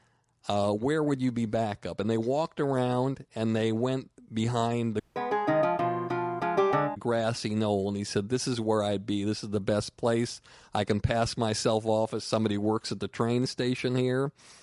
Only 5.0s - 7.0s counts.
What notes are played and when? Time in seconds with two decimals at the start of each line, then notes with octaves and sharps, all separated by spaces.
5.16 G#3 B3 B4
5.31 G#3 G#4
5.47 D#3 G#3 D#4
5.63 F3 F4
5.79 B2 F3 F4
6.10 B2 F3 F4
6.41 F3 G#3 F4
6.57 G3 G4
6.73 D3 G#3 D4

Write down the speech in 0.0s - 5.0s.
Uh, where would you be backup?" And they walked around and they went behind the